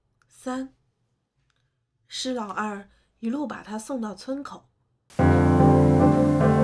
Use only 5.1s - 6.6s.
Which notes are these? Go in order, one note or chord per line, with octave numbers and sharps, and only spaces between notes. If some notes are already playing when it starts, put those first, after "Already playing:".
F2 D3 G3 C4 G4
F2 D3 G3 C4 G4
D3 A3 D4 G4 C5
D3 A3 D4 G4 C5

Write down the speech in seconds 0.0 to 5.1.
三，施老二一路把他送到村口，